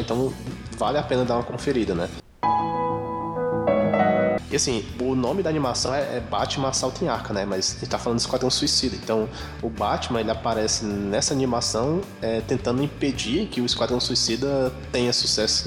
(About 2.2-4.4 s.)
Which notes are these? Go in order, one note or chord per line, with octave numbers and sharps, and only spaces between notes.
A2 G#5 B5
E3
B3
A2
A2
E3
B3
A2
G#2 C#5 E5
D#3
E5
F#3 D#5 F#5
B3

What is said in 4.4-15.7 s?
E, assim, o nome da animação é, é Batman Assalto em Arca, né? Mas a gente tá falando de Esquadrão Suicida. Então, o Batman, ele aparece nessa animação é, tentando impedir que o Esquadrão Suicida tenha sucesso